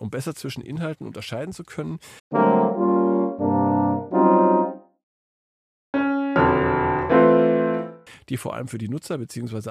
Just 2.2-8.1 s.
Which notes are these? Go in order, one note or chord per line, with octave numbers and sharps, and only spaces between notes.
D3 F#3 G3 A3 A#3 C4
G3 A#3 C#4 F4
G2 C3 A#3 D4
F#3 G3 C4 C#4 D#4 F4
C#4
E1 F2 D3 C#5 F6
E3 A3 C4 F4 B4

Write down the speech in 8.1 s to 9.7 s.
die vor allem für die Nutzer bzw.